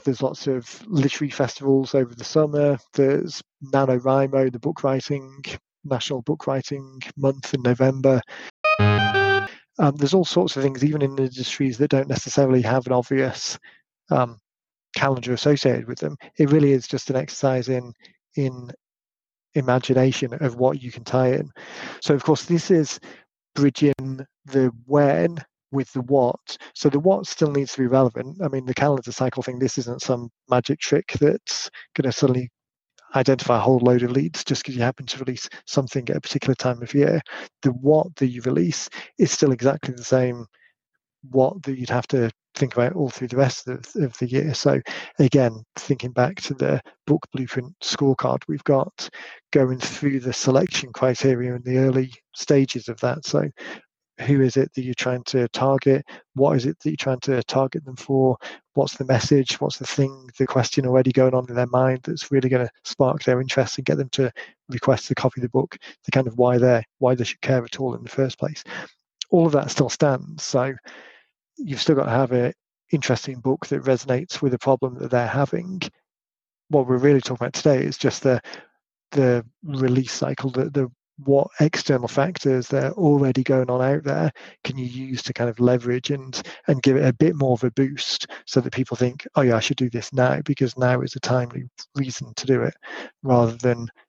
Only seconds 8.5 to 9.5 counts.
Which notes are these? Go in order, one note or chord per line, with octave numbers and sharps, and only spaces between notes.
D#5
G#2
G5
G4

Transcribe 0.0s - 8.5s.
There's lots of literary festivals over the summer. There's NaNoWriMo, the book writing National Book Writing Month in November.